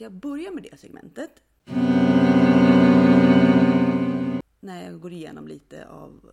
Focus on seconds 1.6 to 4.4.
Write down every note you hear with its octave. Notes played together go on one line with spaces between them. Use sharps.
F#2 C3 B3